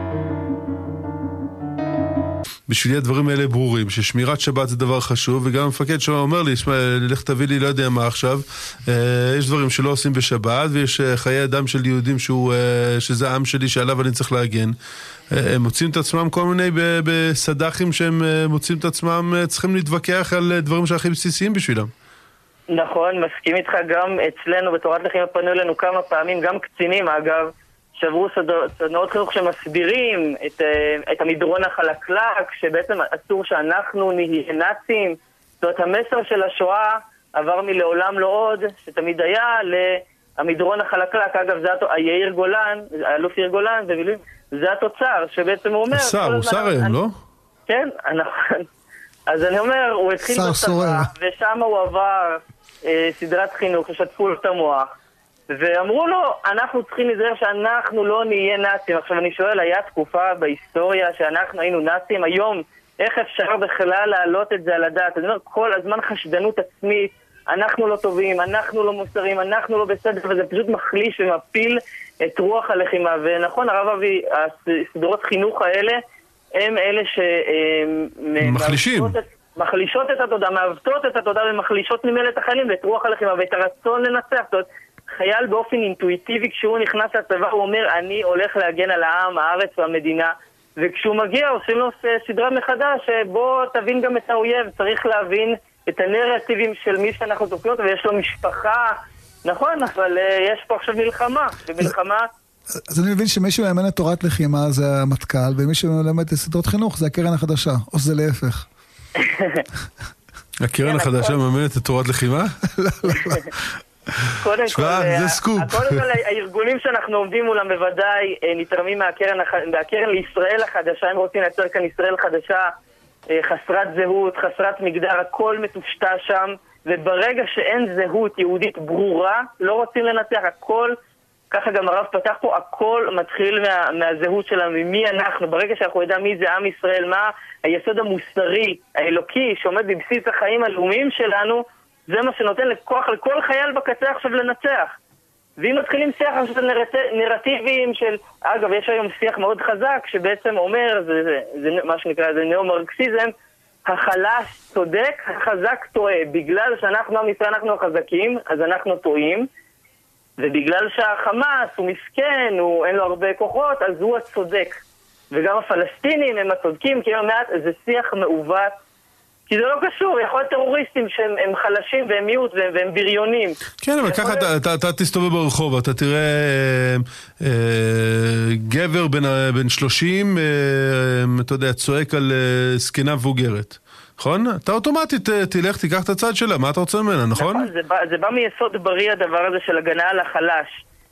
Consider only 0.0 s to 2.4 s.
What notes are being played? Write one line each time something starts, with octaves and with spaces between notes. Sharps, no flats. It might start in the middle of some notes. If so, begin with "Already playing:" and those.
Already playing: F#2 E4
D#3
D#3 D4
F#2
F#2 C#4
D#3 C#4
D#3 D4
F#2
F#2
D3
D3 D#4
E4
F#2 D#4
F#2 E4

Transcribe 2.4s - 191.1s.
בשבילי הדברים האלה ברורים, ששמירת שבת זה דבר חשוב, וגם המפקד שלו אומר לי, שמע, לך תביא לי לא יודע מה עכשיו, אה, יש דברים שלא עושים בשבת, ויש אה, חיי אדם של יהודים שהוא, שזה העם שלי שעליו אני צריך להגן. הם מוצאים את עצמם כל מיני בסד"חים שהם מוצאים את עצמם צריכים להתווכח על דברים שהכי בסיסיים בשבילם. נכון, מסכים איתך, גם אצלנו בתורת לחימה פנו אלינו כמה פעמים, גם קצינים אגב, שעברו סד- סדנאות חינוך שמסבירים את, אה, את המדרון החלקלק, שבעצם אסור שאנחנו נהיה נאצים. זאת אומרת, המסר של השואה עבר מלעולם לא עוד, שתמיד היה, למדרון החלקלק. אגב, זה יאיר גולן, האלוף יאיר גולן, במילואים, זה התוצר, שבעצם הוא אומר... השר, הוא שר היום, לא? כן, נכון. אז אני אומר, הוא התחיל. בצבא, ושם הוא עבר סדרת חינוך, ששטפו לו את המוח, ואמרו לו, אנחנו צריכים להיזהר שאנחנו לא נהיה נאצים. עכשיו אני שואל, היה תקופה בהיסטוריה שאנחנו היינו נאצים? היום, איך אפשר בכלל להעלות את זה על הדעת? אני אומר, כל הזמן חשדנות עצמית, אנחנו לא טובים, אנחנו לא מוסריים, אנחנו לא בסדר, וזה פשוט מחליש ומפיל את רוח הלחימה. ונכון, הרב אבי, הסדרות חינוך האלה, הם אלה ש... אה, מחלישים. את- מחלישות את התודעה, מעוותות את התודעה ומחלישות ממילא את החיילים ואת רוח הלחימה ואת הרצון לנצח. זאת אומרת, חייל באופן אינטואיטיבי, כשהוא נכנס לצבא, הוא אומר, אני הולך להגן על העם, הארץ והמדינה. וכשהוא מגיע, עושים לו סדרה מחדש, בוא תבין גם את האויב, צריך להבין את הנרטיבים של מי שאנחנו תוקפים אותו, ויש לו משפחה, נכון, אבל אה, יש פה עכשיו מלחמה, ומלחמה... אז אני מבין שמי שמאמן את תורת לחימה זה המטכ"ל, ומי שמלמד את סדרות חינוך זה הקרן החדשה, או שזה להפך. הקרן כן, החדשה מממנת את תורת לחימה? קודם שמע, כל, זה אה, סקופ. קודם כל, הארגונים שאנחנו עומדים מולם בוודאי אה, נתרמים מהקרן לישראל החדשה, הם רוצים לייצר כאן ישראל חדשה, אה, חסרת זהות, חסרת מגדר, הכל מטושטש שם, וברגע שאין זהות יהודית ברורה, לא רוצים לנצח, הכל, ככה גם הרב פתח פה, הכל מתחיל מה, מהזהות שלנו, ממי אנחנו, ברגע שאנחנו נדע מי זה עם ישראל, מה היסוד המוסרי, האלוקי, שעומד בבסיס החיים הלאומיים שלנו, זה מה שנותן לכוח לכל חייל בקצה עכשיו לנצח. ואם מתחילים שיח עכשיו של נרט... נרטיבים של... אגב, יש היום שיח מאוד חזק שבעצם אומר, זה, זה, זה מה שנקרא, זה ניאו-מרקסיזם, החלש צודק, החזק טועה. בגלל שאנחנו עם ישראל, אנחנו החזקים, אז אנחנו טועים. ובגלל שהחמאס הוא מסכן, הוא, אין לו הרבה כוחות, אז הוא הצודק. וגם הפלסטינים הם הצודקים, כי הם מעט, זה שיח מעוות. כי זה לא קשור, יכול להיות טרוריסטים שהם הם חלשים והם מיעוט והם, והם בריונים. כן, אבל ככה אתה- אתה אתה תסתובב ברחוב, אתה תראה אה, אה, גבר בן בן 30, אה, אתה יודע, צועק על אה, זקנה מבוגרת. נכון? אתה אוטומטית אה, תלך, תיקח את הצד שלה, מה אתה רוצה ממנה, נכון? זה בא, זה בא מיסוד בריא הדבר הזה של הגנה על החלש.